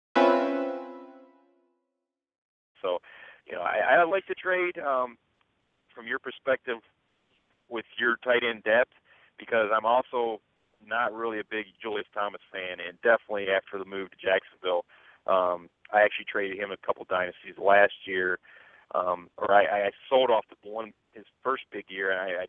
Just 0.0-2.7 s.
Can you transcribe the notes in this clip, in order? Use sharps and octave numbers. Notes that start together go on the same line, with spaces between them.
C4 C#4 F4 B4 E5